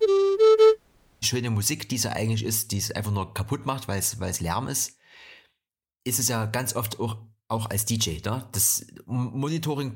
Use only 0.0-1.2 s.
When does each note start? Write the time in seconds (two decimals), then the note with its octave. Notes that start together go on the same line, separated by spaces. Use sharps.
0.01 A4
0.07 G4
0.38 A4
0.58 A4